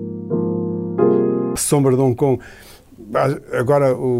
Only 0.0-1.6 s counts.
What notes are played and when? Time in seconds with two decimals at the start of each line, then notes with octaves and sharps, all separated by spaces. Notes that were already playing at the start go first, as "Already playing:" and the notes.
Already playing: G#2 F3 A#3
0.30 G#2 F3 A#3
0.98 C3 G3 A#3 F4 G#4